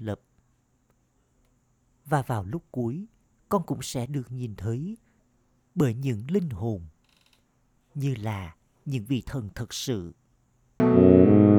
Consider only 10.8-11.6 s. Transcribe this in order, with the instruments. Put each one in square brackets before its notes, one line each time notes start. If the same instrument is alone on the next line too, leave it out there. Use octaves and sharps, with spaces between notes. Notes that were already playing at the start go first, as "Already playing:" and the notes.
Already playing: [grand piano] B2 F#3 A3
[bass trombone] F#2
G#2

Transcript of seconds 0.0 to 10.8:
lập. Và vào lúc cuối, con cũng sẽ được nhìn thấy bởi những linh hồn như là những vị thần thật sự.